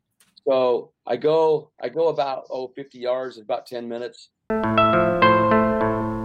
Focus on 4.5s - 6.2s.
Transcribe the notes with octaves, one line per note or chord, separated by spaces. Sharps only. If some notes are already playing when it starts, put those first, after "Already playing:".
Already playing: A3
A2
E5
F3
A2 C5
A3
A2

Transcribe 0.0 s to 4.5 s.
so i go i go about oh 50 yards in about 10 minutes